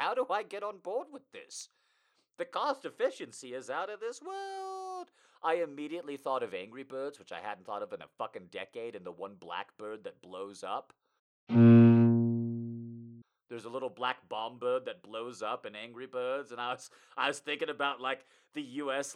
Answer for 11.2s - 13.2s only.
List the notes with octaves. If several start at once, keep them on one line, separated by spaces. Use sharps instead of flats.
A#2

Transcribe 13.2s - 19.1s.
There's a little black bomb bird that blows up in Angry Birds, and I was I was thinking about like the U.S.